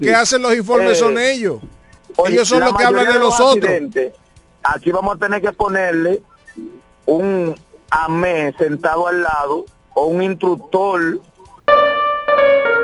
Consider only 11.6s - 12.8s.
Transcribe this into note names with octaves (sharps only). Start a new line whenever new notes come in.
D5
D5
C#5
A#4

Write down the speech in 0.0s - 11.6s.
que hacen los informes Eh, son ellos. Oye, ellos son los que hablan mayoría de los otros. Aquí vamos a tener que ponerle un AME sentado al lado o un instructor